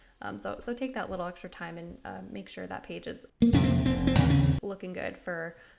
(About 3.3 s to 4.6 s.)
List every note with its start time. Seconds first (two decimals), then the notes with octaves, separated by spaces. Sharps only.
3.42 A#3
3.53 F2 C3 C#4
3.64 C4
3.85 F1 C4
4.07 C4
4.18 D#2 C#3
4.30 C#4